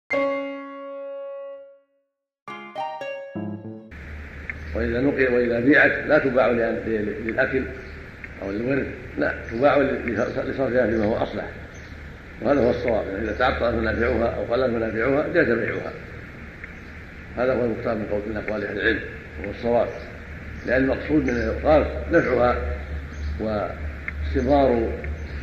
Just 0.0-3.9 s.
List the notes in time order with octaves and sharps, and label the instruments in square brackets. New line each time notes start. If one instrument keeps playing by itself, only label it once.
[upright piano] C#4 C7
[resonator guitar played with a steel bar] G#3 F4 [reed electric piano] D6
[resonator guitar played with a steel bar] D#5 G5 A#5
C#5
[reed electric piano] G#2 F3 E4
A2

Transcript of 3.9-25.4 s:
وإذا نقل وإذا بيعت لا تباع للأكل أو للورث لا تباع لصرفها فيما هو أصلح. وهذا هو الصواب يعني إذا تعطلت منافعها أو قلت منافعها جاز بيعها. هذا هو المختار من قول من أقوال أهل العلم وهو الصواب. لأن المقصود من الأوقاف نفعها واستمرار